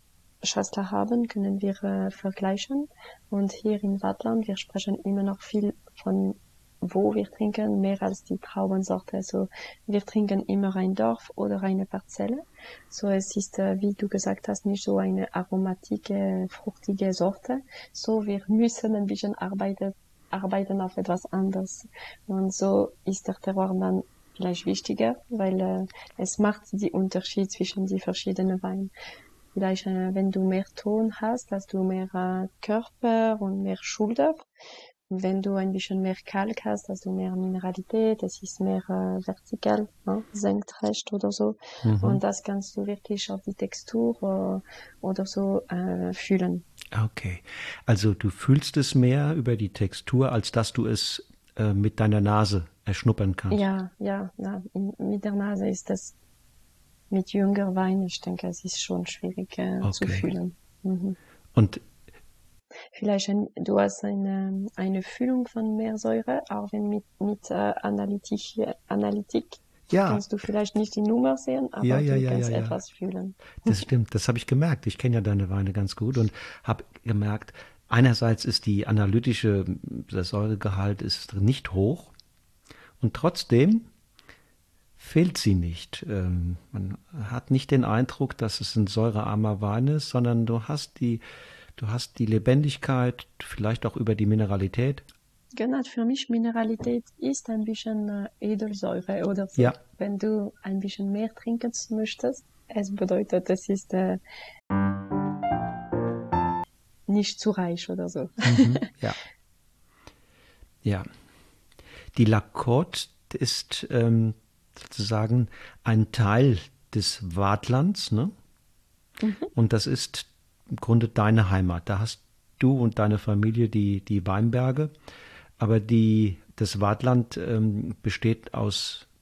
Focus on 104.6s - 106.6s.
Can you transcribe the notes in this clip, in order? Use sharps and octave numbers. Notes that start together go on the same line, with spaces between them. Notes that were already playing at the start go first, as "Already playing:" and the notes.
G2
D3 G3
F5
A#1 G5
A#2 F3 A#3
F2 A5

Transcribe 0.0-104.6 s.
Schwester haben, können wir äh, vergleichen. Und hier in Wattland, wir sprechen immer noch viel von wo wir trinken, mehr als die Traubensorte. Also wir trinken immer ein Dorf oder eine Parzelle. So es ist, äh, wie du gesagt hast, nicht so eine aromatische, fruchtige Sorte. So wir müssen ein bisschen arbeiten, arbeiten auf etwas anderes. Und so ist der Terroir dann vielleicht wichtiger, weil äh, es macht die Unterschied zwischen die verschiedenen Weinen. Vielleicht, äh, wenn du mehr Ton hast, hast du mehr äh, Körper und mehr Schulter wenn du ein bisschen mehr Kalk hast, hast du mehr Mineralität, es ist mehr äh, vertikal, ne? senkrecht oder so. Mhm. Und das kannst du wirklich auf die Textur äh, oder so äh, fühlen. Okay, also du fühlst es mehr über die Textur, als dass du es äh, mit deiner Nase erschnuppern kannst. Ja, ja, ja. Mit der Nase ist das mit jünger Wein, ich denke, es ist schon schwierig äh, okay. zu fühlen. Mhm. Und Vielleicht ein, du hast eine, eine Füllung von Meersäure, auch wenn mit, mit äh, Analytik, Analytik ja. kannst du vielleicht nicht die Nummer sehen, aber ja, ja, du kannst etwas fühlen. Das stimmt, das habe ich gemerkt. Ich kenne ja deine Weine ganz gut und habe gemerkt, einerseits ist die analytische, der Säuregehalt ist nicht hoch und trotzdem fehlt sie nicht. Ähm, man hat nicht den Eindruck, dass es ein säurearmer Wein ist, sondern du hast die Du hast die Lebendigkeit, vielleicht auch über die Mineralität. Genau, für mich Mineralität ist ein bisschen äh, Edelsäure oder so. Ja. Wenn du ein bisschen mehr trinken möchtest, es bedeutet, es ist äh,